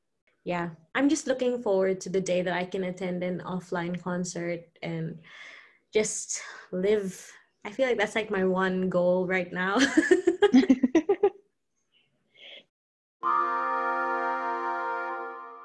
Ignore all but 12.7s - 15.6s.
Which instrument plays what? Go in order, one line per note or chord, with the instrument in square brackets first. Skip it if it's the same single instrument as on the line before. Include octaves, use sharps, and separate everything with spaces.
[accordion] C4 F4 A#4 [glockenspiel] C6 D6 D#6